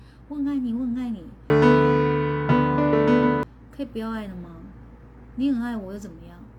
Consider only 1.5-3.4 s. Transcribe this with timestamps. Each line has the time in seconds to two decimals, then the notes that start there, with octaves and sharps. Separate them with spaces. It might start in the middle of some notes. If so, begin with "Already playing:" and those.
Already playing: D2 D3 A3
1.62 B3
2.49 D2 D3 B3
2.78 D4
2.93 A3
3.07 B3
3.22 B3